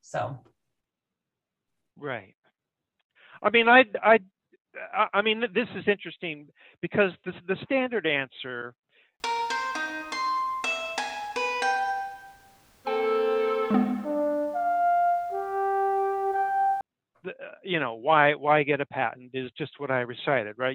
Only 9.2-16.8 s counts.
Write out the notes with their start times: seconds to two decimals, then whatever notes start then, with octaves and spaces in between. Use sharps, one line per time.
9.24 A#4
9.50 C5
9.75 D#4
10.12 C6
10.64 E5
10.98 G#5
11.36 B4
11.62 G5
12.87 A#3 C4 A4 G5
13.70 G#3 B3
14.05 D4
14.55 F5
15.33 G4
16.34 G5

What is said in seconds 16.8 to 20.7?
uh, you know why why get a patent is just what I recited, right?